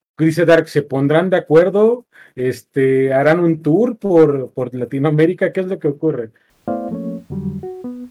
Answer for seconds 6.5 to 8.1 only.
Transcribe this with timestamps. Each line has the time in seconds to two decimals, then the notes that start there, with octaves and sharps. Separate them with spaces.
6.68 A3 B3 E4 C5 D5 F5
6.91 F3 A3 A#3 C#4 C#5
7.30 F2 D3 F#3 G3
7.63 F#4
7.84 B3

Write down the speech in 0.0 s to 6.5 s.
dice Dark, ¿se pondrán de acuerdo? Este, ¿Harán un tour por, por Latinoamérica? ¿Qué es lo que ocurre?